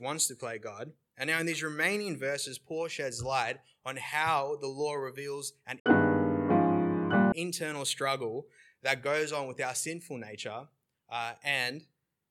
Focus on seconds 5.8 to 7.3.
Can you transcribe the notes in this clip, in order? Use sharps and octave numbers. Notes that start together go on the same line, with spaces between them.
G2 D#3 G#3 B3 F#6
G#2 F3 G#3 C#4
A#2 G3 F#6